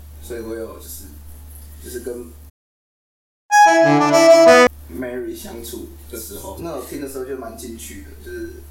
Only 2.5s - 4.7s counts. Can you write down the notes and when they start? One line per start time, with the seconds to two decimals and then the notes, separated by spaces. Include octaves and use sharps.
3.51 G#5
3.66 E4
3.84 D3
3.99 D4
4.11 E4
4.28 E4
4.46 B3